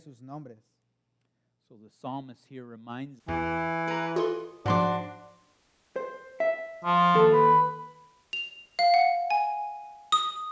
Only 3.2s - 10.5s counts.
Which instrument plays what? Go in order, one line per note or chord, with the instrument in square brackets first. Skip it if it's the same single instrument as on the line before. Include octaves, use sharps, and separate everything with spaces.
[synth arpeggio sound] E2 [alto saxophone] E3
[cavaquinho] B4 A#5
[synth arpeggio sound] F4 A4 C6 [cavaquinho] D#5
[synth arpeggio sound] G#2 F3 [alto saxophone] D4 [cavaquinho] F#4 C6 D6
[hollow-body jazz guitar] C5
E5
[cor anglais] F3
[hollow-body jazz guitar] D#2 A4
[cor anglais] B4
[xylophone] F7
F5
F#5
G#5
D#6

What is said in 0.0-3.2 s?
sus nombres. So the psalmist here reminds